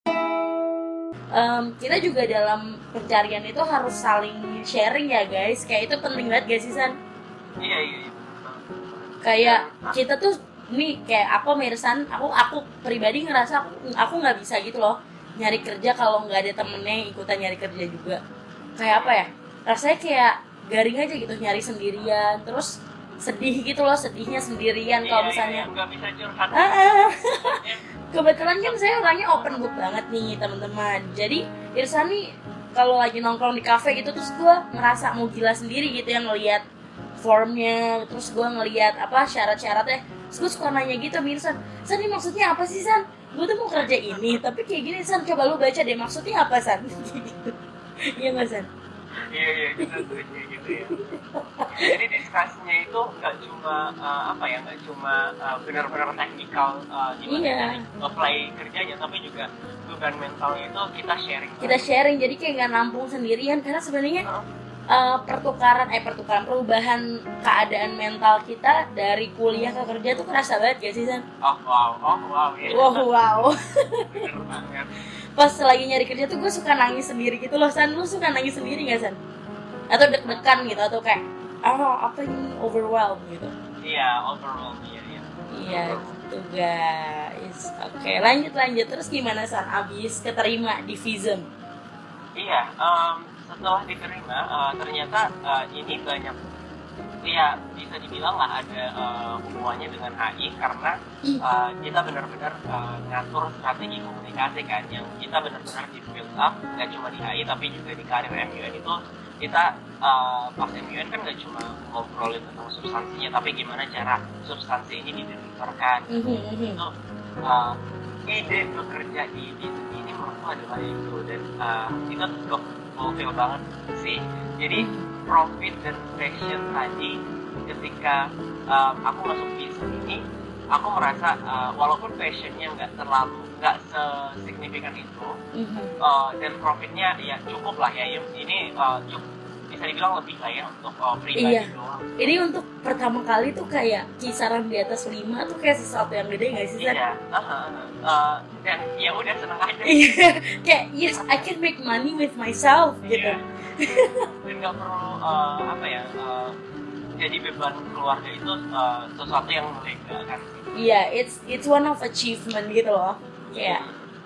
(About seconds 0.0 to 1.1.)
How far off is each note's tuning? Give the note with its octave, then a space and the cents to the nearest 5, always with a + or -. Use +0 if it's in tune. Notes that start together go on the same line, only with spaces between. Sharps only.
E4 +5 G#4 +0 E5 +0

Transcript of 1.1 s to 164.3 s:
em, kita juga dalam pencarian itu harus saling sharing ya guys. Kayak itu penting banget guys sih san? Iya iya iya. kayak kita tuh nih kayak aku Mirsan aku aku pribadi ngerasa aku aku nggak bisa gitu loh nyari kerja kalau nggak ada temennya yang ikutan nyari kerja juga. Kayak apa ya? Rasanya kayak garing aja gitu nyari sendirian terus sedih gitu loh sedihnya sendirian kalau misalnya. nggak bisa curhat. Kebetulan kan saya orangnya open book banget nih teman-teman. Jadi Irsan nih kalau lagi nongkrong di cafe gitu terus gue ngerasa mau gila sendiri gitu yang ngelihat formnya terus gue ngelihat apa syarat-syaratnya. Terus gue suka nanya gitu sama Irsan San ini maksudnya apa sih San? Gue tuh mau kerja ini tapi kayak gini San. Coba lu baca deh maksudnya apa San? Gitu iya nggak San? Iya iya kita setuju gitu ya. Jadi diskusinya itu nggak cuma uh, apa ya nggak cuma uh, benar-benar teknikal uh, gimana Iya. cari apply kerjanya tapi juga beban mentalnya itu kita sharing. Kita sharing jadi kayak nggak nampung sendirian karena sebenarnya. Eh, pertukaran eh pertukaran perubahan keadaan mental kita dari kuliah ke kerja tuh kerasa banget gak sih San? oh wow. Oh wow ya. Wow wow. Banget. Pas lagi nyari kerja tuh gue suka nangis sendiri gitu loh san. Lu suka nangis sendiri gak san? Atau deg-degan gitu atau kayak oh apa ini overwhelmed gitu? Iya overwhelmed iya iya. Iya gitu guys oke lanjut lanjut. Terus gimana san? Abis keterima di Vism? Iya um, setelah diterima uh, ternyata uh, ini banyak ya bisa dibilang lah ada uh, hubungannya dengan AI karena uh, kita benar-benar uh, ngatur strategi komunikasi kan yang kita benar-benar di build up nggak cuma di AI tapi juga di karir MUN itu kita uh, pas MUN kan nggak cuma ngobrolin tentang substansinya tapi gimana cara substansi ini dideliverkan itu uh, ide bekerja di ini menurutku adalah itu dan uh, itu cukup fulfill banget sih. Jadi profit dan passion tadi ketika uh, aku masuk bisnis ini aku merasa uh, walaupun passionnya nggak terlalu nggak sesignifikan itu uh, dan profitnya ya cukup lah ya. Ini uh, cukup bisa dibilang lebih lah ya untuk uh, pribadi iya. doang. Ini untuk pertama kali tuh kayak kisaran di atas 5 tuh kayak sesuatu yang gede gak sih? Iya. Uh, uh, uh, dan ya udah seneng aja. Iya. kayak yes I can make money with myself gitu. Iya. dan nggak perlu uh, apa ya uh, jadi beban keluarga itu uh, sesuatu yang melegakan. Iya, yeah, it's it's one of achievement gitu loh. Kayak